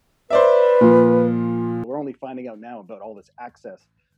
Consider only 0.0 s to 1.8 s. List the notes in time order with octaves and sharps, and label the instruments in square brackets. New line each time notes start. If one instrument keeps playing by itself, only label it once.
[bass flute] B4 [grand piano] C5 D5 E5
[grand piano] A#2 F3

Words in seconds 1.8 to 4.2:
We're only finding out now about all this access.